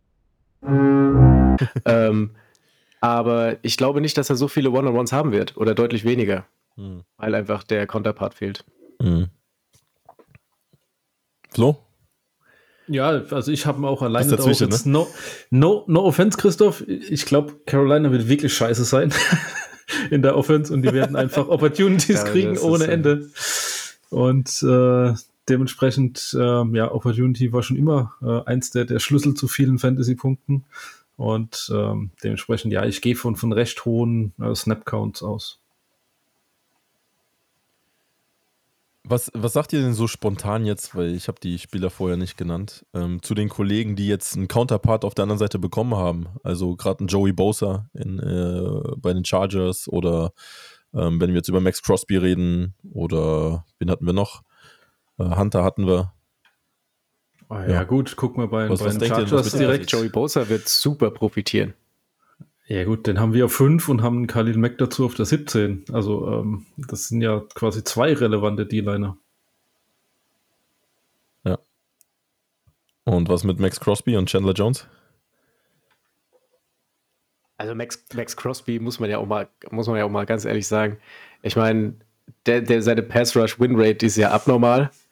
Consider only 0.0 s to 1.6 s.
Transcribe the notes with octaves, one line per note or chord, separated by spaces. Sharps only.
C#3
C2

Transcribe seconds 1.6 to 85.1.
ähm, aber ich glaube nicht, dass er so viele One-on-Ones haben wird oder deutlich weniger, hm. weil einfach der Konterpart fehlt. Hm. Flo? Ja, also ich habe auch alleine auch jetzt ne? no, no, no offense, Christoph. Ich glaube, Carolina wird wirklich scheiße sein in der Offense und die werden einfach Opportunities ja, kriegen ohne so. Ende. Und äh, dementsprechend, äh, ja, Opportunity war schon immer äh, eins der, der Schlüssel zu vielen Fantasy-Punkten. Und ähm, dementsprechend, ja, ich gehe von, von recht hohen äh, Snap-Counts aus. Was, was sagt ihr denn so spontan jetzt, weil ich habe die Spieler vorher nicht genannt, ähm, zu den Kollegen, die jetzt einen Counterpart auf der anderen Seite bekommen haben? Also gerade ein Joey Bosa in, äh, bei den Chargers oder ähm, wenn wir jetzt über Max Crosby reden oder wen hatten wir noch? Äh, Hunter hatten wir. Ah, ja, ja, gut, gucken wir bei, was, bei was den Chargers direkt. Joey Bosa wird super profitieren. Ja gut, den haben wir auf 5 und haben Khalil Mack dazu auf der 17. Also ähm, das sind ja quasi zwei relevante D-Liner. Ja. Und was mit Max Crosby und Chandler Jones? Also Max, Max Crosby muss man ja auch mal, muss man ja auch mal ganz ehrlich sagen. Ich meine, der, der seine Pass Rush Win Rate ist ja abnormal.